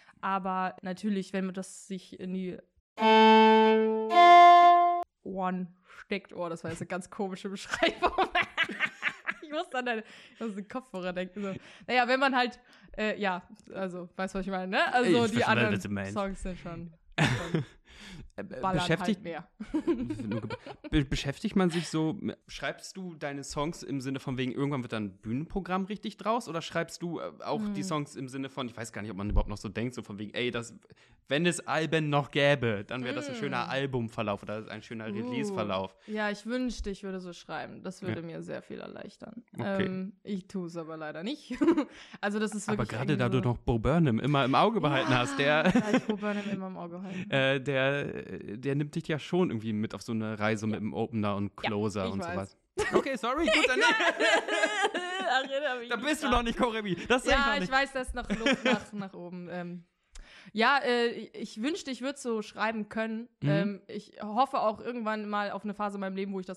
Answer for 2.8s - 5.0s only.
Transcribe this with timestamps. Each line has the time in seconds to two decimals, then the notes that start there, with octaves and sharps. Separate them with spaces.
3.00 A3
4.12 F4